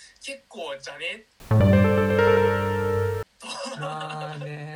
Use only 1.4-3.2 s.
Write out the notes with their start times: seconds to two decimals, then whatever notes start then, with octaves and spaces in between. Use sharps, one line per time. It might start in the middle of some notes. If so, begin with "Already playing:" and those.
1.51 A2
1.60 G2 D5
1.73 C5
1.84 A4
1.98 A4
2.10 C5
2.19 A#4
2.27 A4
2.37 A#4